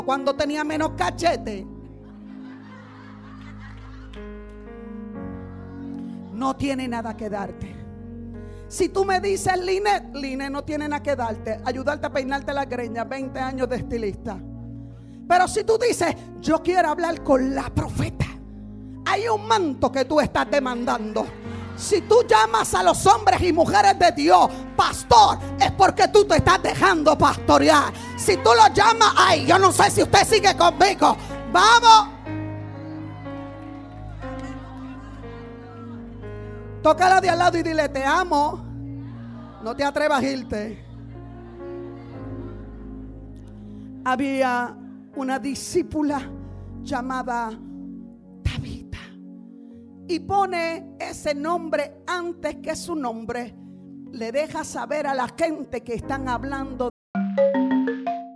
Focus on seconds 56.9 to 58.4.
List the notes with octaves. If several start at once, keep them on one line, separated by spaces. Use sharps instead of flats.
G3
C#5
C4
C4
A#4
F5